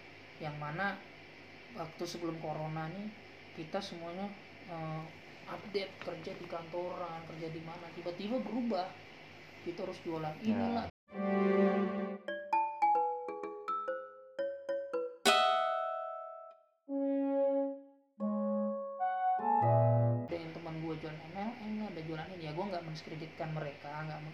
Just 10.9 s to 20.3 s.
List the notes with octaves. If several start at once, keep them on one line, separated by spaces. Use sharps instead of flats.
G3 A3 F#4 G4 C5 D5
D5
A5
G#5
B4
G#4
G#4
E6
C5
C#5
C#5
B4
D#5 E5 F#5
C#4
G#3 C#5
F#5
G#3 A#3 A4 A5
A#2 B3 D#5 E5